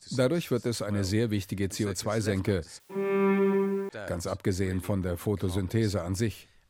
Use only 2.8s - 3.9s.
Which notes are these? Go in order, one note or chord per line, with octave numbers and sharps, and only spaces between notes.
G3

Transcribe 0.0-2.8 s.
Dadurch wird es eine sehr wichtige CO2-Senke,